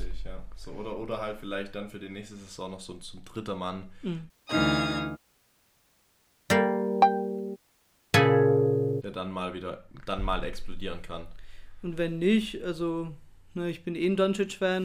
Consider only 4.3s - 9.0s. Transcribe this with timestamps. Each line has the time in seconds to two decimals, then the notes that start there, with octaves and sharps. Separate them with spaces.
4.50 D2 E3 D#4 F5 D#6 G#6
6.50 G3 A#3
7.02 G5
8.14 A#2 C#3 G#4 A4 G#5 B5